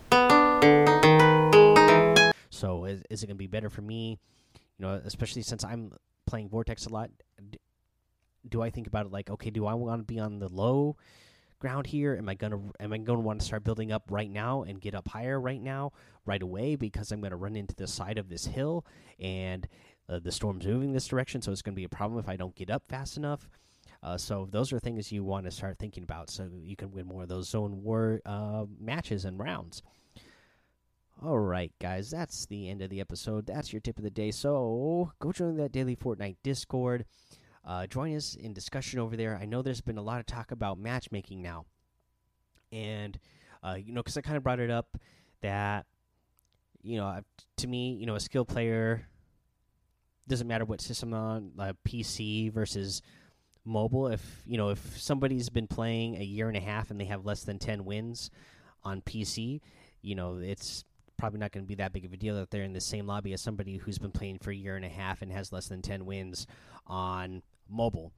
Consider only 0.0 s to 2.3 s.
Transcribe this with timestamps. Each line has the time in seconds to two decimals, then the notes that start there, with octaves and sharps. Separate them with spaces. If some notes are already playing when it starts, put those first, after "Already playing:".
0.12 B3
0.30 D4
0.62 D3
0.87 D#4
1.03 D#3
1.19 B4
1.53 G#3
1.76 D#4
1.88 E3
2.16 G#5